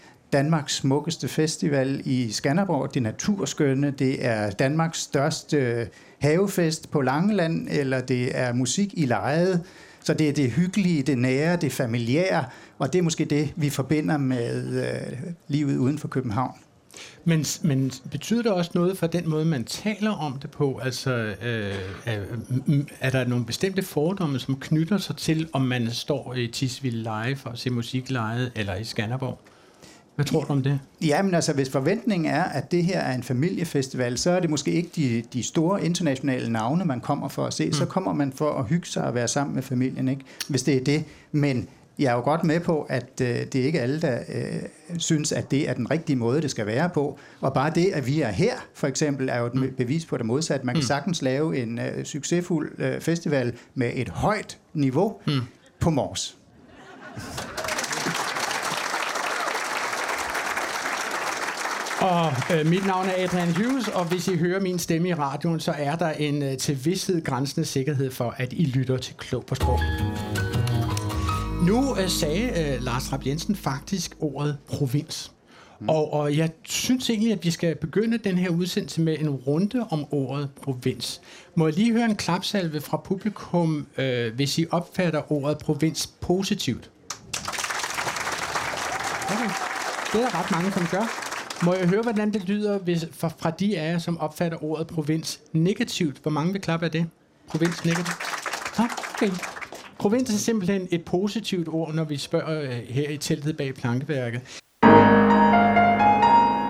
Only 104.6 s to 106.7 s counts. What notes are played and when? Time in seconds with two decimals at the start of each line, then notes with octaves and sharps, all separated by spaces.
104.83 G#1 G#2 D#3 A#5
105.30 A#5
105.53 F5
105.76 F5
105.99 G#5
106.22 A#5